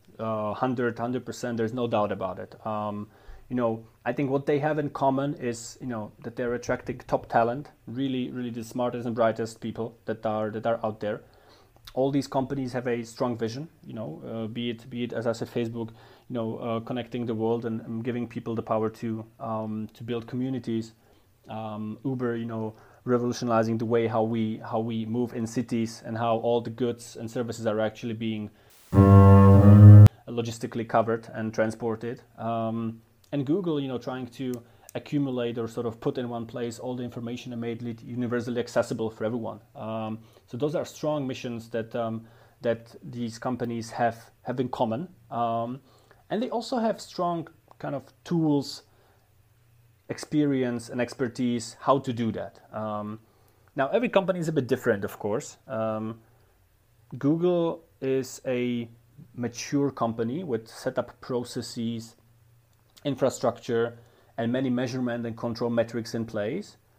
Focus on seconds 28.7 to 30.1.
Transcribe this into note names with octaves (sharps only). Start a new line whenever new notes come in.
G2
G#2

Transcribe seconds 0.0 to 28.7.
Uh, 100, 100%, there's no doubt about it. Um, you know, I think what they have in common is, you know, that they're attracting top talent, really, really the smartest and brightest people that are that are out there. All these companies have a strong vision, you know, uh, be it be it as I said, Facebook, you know, uh, connecting the world and, and, giving people the power to um, to build communities. Um, Uber, you know, revolutionizing the way how we how we move in cities and how all the goods and services are actually being